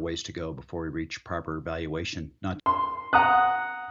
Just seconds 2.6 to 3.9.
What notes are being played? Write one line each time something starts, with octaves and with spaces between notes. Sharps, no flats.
C6
F#5 A#5 D#6 F#6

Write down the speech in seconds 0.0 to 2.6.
a ways to go before we reach proper valuation. Not